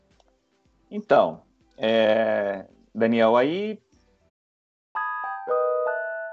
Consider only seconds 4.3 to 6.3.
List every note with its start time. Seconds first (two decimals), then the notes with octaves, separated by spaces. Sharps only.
4.95 A5 B5 D#6 G#6
5.24 G5
5.47 A#4 B4 D#5 D#6
5.86 E5 A5 F#6